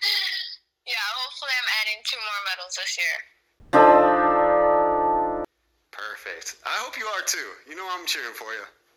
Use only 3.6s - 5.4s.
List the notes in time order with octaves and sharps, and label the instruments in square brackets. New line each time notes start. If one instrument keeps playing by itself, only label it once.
[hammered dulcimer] F3 D4 D#4 A4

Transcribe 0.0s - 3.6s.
yeah, hopefully I'm adding two more medals this year.